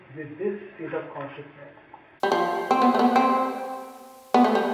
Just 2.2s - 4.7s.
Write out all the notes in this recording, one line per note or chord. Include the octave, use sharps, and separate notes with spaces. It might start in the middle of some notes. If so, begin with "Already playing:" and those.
G3
F3
C4
B3
A3
B3
C4
B3
A3
G3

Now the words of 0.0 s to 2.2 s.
with this state of consciousness,